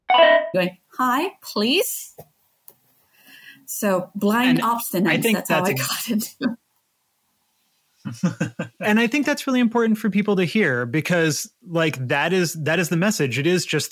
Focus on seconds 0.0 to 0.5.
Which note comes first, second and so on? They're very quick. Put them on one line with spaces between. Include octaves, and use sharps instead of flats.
F#5 B5 E5 D#5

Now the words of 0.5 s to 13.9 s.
going, hi, please. So blind And obstinance. I think that's how that's I got into and I think that's really important for people to hear because like that is that is the message. It is just